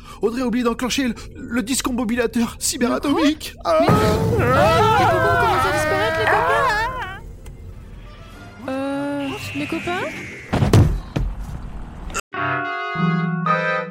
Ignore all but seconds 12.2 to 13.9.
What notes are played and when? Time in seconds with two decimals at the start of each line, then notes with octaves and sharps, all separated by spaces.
12.34 G2 C3 F#4 F5
12.64 G#4
12.95 E3 F#3 G3
13.46 A4 B4 C5 D#5 G5 D#6 G6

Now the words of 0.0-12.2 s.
Audrey a oublié d'enclencher le, le discombobulateur cyberatomique Ah. Disparaître, les copains Euh... Les copains